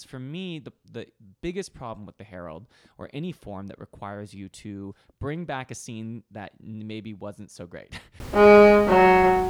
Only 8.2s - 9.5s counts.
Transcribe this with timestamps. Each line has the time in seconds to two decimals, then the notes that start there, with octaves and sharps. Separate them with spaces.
8.34 G#3
8.87 F#3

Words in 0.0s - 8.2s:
For me, the the biggest problem with the Harold or any form that requires you to bring back a scene that maybe wasn't so great,